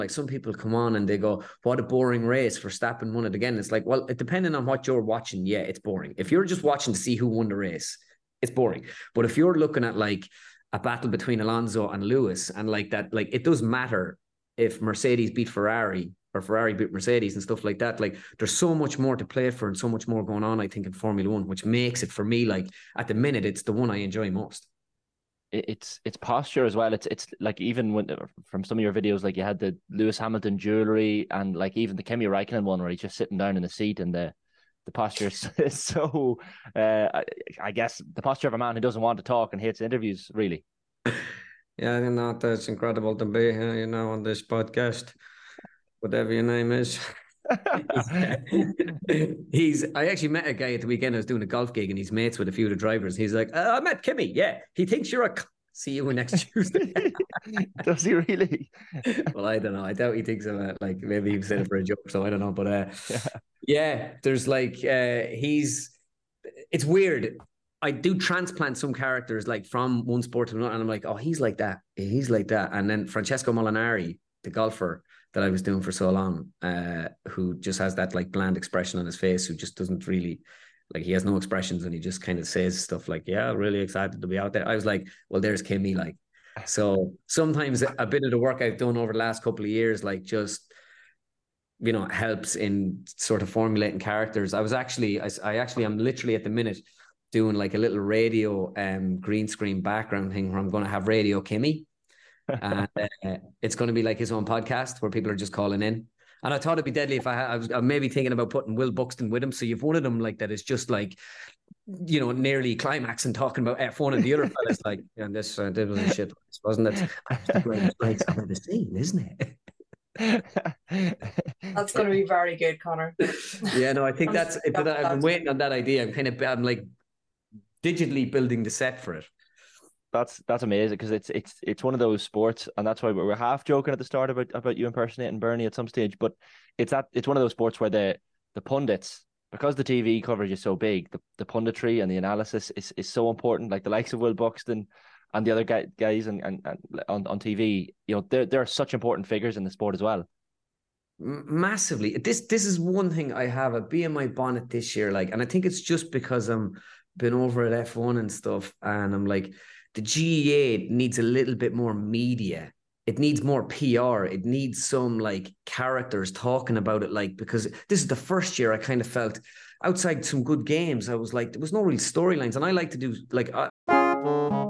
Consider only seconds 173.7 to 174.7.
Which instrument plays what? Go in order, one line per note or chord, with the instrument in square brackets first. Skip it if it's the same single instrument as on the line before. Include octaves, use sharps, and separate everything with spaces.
[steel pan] C#4 G#4 F5 [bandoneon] F4
[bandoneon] D3
[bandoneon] C#3 [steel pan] G#3